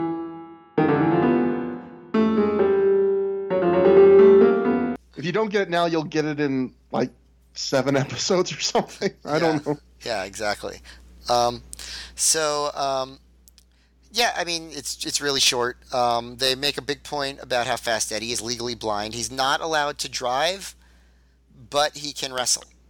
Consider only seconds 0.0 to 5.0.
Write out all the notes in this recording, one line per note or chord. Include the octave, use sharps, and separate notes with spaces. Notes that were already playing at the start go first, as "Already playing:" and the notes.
Already playing: E3
D#3
D3
E3
F3
B3
A3
G#3
G3
F#3
F3
F#3
G3
G3
A3
A#3
B3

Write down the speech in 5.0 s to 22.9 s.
If you don't get it now, you'll get it in like seven episodes or something. I don't Yeah. know. Yeah, exactly. Um, so, um, yeah, I mean, it's it's really short. Um, they make a big point about how Fast Eddie is legally blind. He's not allowed to drive, but he can wrestle.